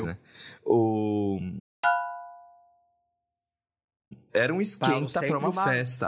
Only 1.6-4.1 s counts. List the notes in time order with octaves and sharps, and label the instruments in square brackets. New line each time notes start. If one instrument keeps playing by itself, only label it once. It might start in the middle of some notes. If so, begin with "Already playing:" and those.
[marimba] F5 G#5 B5 F6 F#6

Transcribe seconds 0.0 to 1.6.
né, o,